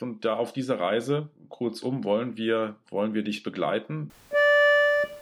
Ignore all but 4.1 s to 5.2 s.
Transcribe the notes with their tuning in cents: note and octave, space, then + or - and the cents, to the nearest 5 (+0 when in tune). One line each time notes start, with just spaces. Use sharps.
D5 -10